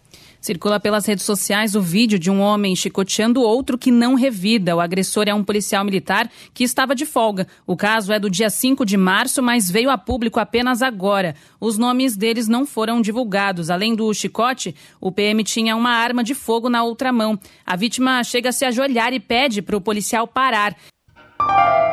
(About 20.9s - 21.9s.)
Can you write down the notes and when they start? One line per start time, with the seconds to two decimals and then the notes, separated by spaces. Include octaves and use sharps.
21.40 D6
21.49 G5
21.58 F5
21.67 E5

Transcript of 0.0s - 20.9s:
Circula pelas redes sociais o vídeo de um homem chicoteando outro que não revida. O agressor é um policial militar que estava de folga. O caso é do dia 5 de março, mas veio a público apenas agora. Os nomes deles não foram divulgados. Além do chicote, o PM tinha uma arma de fogo na outra mão. A vítima chega a se ajoelhar e pede para o policial parar.